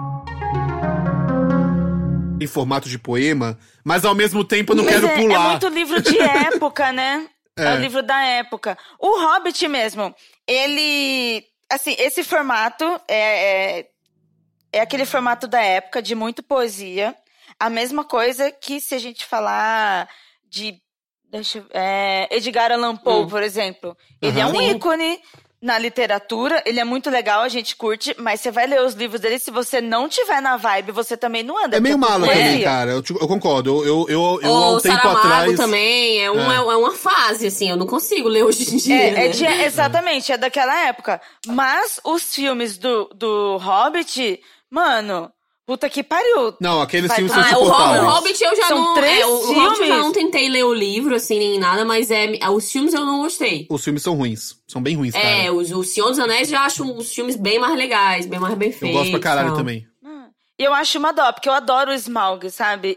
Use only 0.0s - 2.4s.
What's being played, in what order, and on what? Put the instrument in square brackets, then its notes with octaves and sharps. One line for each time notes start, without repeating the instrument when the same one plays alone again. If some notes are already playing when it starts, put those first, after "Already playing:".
Already playing: [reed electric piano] C#3 [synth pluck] C#4 C#5
[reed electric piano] D#2 [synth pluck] A#4
[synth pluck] G#4
[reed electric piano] C#3 [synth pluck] F#4
[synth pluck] F4
[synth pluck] D#3 D#4 [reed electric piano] F3
[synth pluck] C#4
[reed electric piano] C#3
[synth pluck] C4
[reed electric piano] F3
[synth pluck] C#4
[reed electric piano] D#2
C#3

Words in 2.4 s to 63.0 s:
em formato de poema, mas ao mesmo tempo eu não Mas quero é, pular. é muito livro de época, né? É. É. o livro da época. O Hobbit mesmo, ele. Assim, esse formato é, é, é aquele formato da época de muito poesia. A mesma coisa que se a gente falar de. Deixa, eu- é, Edgar Allan Poe, Hum. por exemplo. Ele é Aham. um ícone na literatura, ele é muito legal, a gente curte, mas você vai ler os livros dele, se você não tiver na vibe, você também não anda. É meio mala poesia. também, cara. Eu, te- eu concordo. Eu, eu, eu, eu há o um tempo Saramago atrás. também é, um, É. é. é uma fase, assim, eu não consigo ler hoje em dia. É, né? é de- exatamente, é daquela época. Mas os filmes do, do Hobbit, mano, puta que pariu. Não, aqueles Vai filmes são Ah, o, Hobbit eu já São não. três é, o, o Hobbit eu já filmes. não tentei ler o livro, assim, nem nada, mas é, os filmes eu não gostei. Os filmes são ruins. São bem ruins, cara. É, os, o Senhor dos Anéis eu já acho os filmes bem mais legais, bem mais bem eu feitos. gosto pra caralho também. E eu acho uma dó, porque eu adoro o Smaug, sabe?